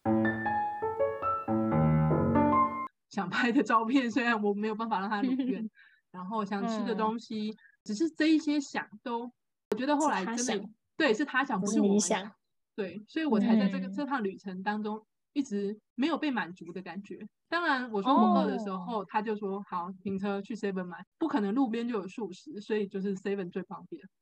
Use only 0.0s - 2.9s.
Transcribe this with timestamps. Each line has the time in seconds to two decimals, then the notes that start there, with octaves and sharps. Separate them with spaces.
0.05 A2
0.25 A6
0.46 G#5
0.82 A4
0.99 C#5
1.22 E6
1.48 A2
1.71 D#2
2.11 F#1
2.35 D4
2.52 C6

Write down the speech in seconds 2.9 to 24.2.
想拍的照片，虽然我没有办法让他如愿。然后想吃的东西，嗯、只是这一些想都，我觉得后来真的对，是他想，不是我想。对，所以我才在这个、嗯、这趟旅程当中一直没有被满足的感觉。当然，我说我饿的时候，哦、他就说好，停车去 Seven 买，不可能路边就有素食，所以就是 Seven 最方便